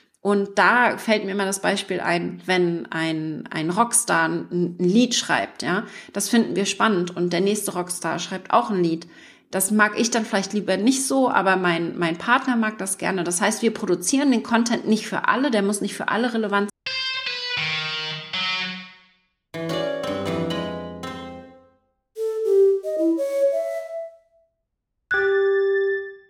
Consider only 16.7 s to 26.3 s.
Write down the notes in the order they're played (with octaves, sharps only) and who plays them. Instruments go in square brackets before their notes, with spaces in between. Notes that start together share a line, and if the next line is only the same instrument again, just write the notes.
[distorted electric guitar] C5
B4
D#3
F#3
[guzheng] E3
C#4 F#4 G#4 D5
G2 C4
F2 E3 B3
G#3 D#5 B5
C4 C5
[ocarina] A4
G4
D#5
E4
C#5
E5
[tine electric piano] G4 G#6 [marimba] F#6 [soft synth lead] A6